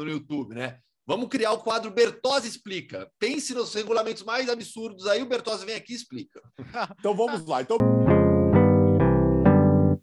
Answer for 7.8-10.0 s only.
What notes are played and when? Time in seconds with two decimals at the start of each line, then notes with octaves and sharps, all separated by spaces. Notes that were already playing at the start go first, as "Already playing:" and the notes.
Already playing: A#2 G#3 C4
8.06 F2 C#3 F3 G#3
8.53 G2 D#3 G3 B3
9.00 C2 C3 E3
9.45 F#2 D3 G3 B3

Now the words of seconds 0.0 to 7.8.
no YouTube, né? Vamos criar o quadro Bertozzi Explica. Pense nos regulamentos mais absurdos aí, o Bertozzi vem aqui e explica. então vamos lá. Então o